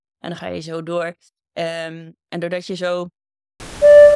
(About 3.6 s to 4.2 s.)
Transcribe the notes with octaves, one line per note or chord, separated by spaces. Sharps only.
D5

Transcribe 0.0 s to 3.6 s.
en dan ga je zo door. Um, en doordat je zo